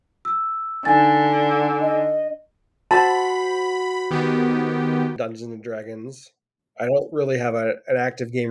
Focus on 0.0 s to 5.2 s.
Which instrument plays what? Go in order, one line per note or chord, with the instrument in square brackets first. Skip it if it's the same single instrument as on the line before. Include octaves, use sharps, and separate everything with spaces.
[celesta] E6
[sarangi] D3 [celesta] D#4 G#5 A6
[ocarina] D#5
[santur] F#4 C5 [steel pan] A5 [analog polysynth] B5
[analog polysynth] D#3 B3 G4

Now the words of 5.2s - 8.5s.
Dungeons and Dragons. I don't really have a, an active game